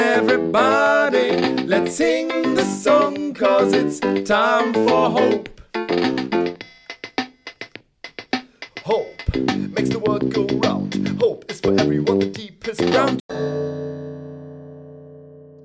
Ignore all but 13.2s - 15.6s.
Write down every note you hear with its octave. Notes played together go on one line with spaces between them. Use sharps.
F2 D3 D#3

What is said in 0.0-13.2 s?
everybody, let's sing the song, cause it's time for hope. The deepest ground